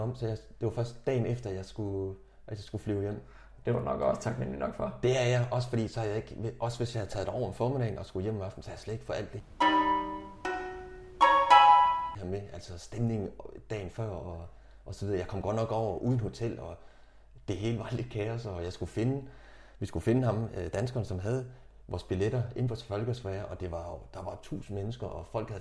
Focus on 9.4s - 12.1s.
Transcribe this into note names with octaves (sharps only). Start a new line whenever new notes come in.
G3 D#4 B5
F#4
C#5 A#5 C#6
E5 G#5 B5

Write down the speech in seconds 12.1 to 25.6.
her med. Altså stemningen dagen før og, og så videre. Jeg kom godt nok over uden hotel, og det hele var lidt kaos, og jeg skulle finde, vi skulle finde ham, øh, danskeren, som havde vores billetter ind på Folkesfære, og det var, der var tusind mennesker, og folk havde